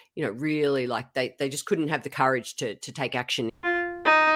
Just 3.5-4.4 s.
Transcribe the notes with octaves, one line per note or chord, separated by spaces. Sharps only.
F4
D#4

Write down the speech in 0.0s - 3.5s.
you know, really like they they just couldn't have the courage to to take action